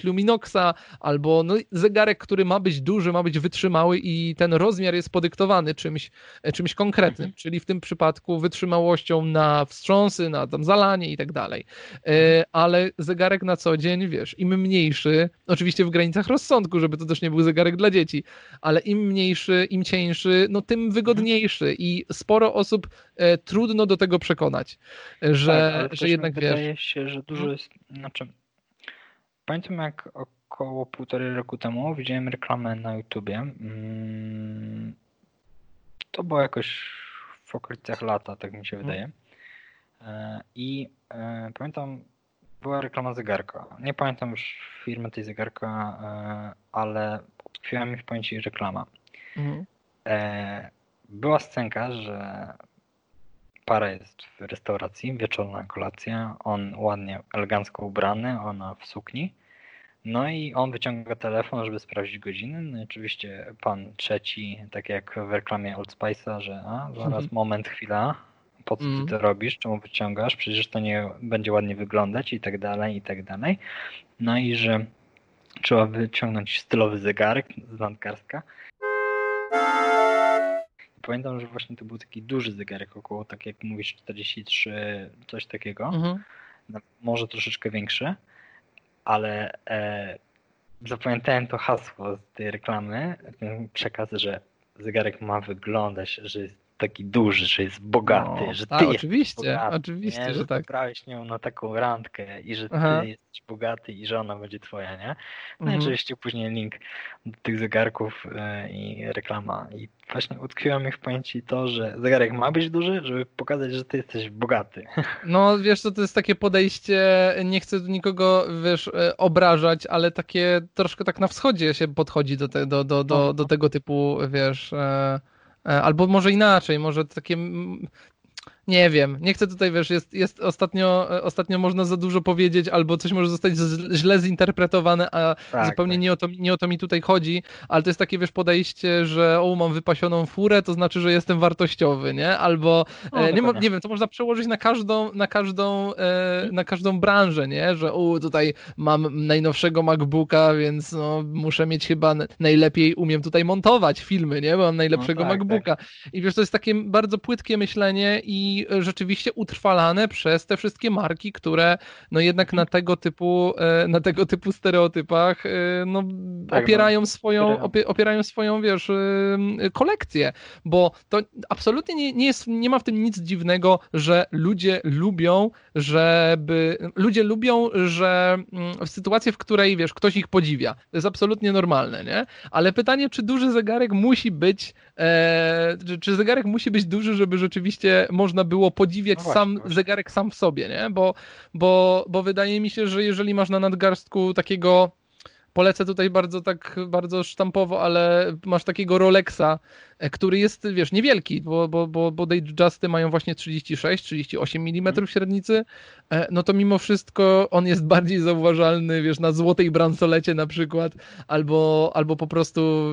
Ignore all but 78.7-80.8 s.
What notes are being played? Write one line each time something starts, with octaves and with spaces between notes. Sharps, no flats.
G#4 C5
C4 C#4 D#4 A4 F5
C#4 F#4 E5